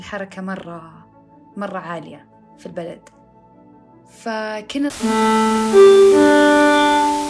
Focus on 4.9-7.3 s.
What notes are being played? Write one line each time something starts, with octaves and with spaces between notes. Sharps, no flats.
A3
G4
D4